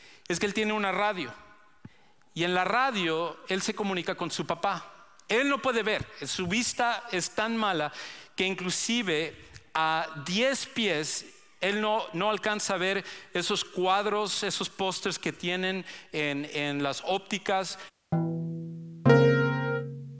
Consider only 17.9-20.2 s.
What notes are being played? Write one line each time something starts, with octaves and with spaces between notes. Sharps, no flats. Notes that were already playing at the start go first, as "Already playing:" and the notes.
E3
C#3 A#3 C4 A#4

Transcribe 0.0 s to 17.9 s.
es que él tiene una radio. Y en la radio él se comunica con su papá. Él no puede ver, su vista es tan mala que inclusive a 10 pies, él no, alcanza a ver esos cuadros, esos pósters que tienen en, las ópticas,